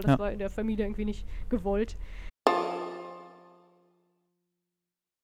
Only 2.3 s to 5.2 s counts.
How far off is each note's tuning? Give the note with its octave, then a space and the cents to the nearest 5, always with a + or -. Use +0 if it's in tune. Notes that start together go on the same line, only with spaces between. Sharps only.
F3 +15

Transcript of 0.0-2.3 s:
das Ja. war in der Familie irgendwie nicht gewollt.